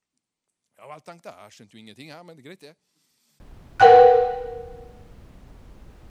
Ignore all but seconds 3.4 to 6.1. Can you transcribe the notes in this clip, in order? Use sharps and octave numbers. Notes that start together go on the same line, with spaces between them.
A#4 B4 F#5 G5 F#6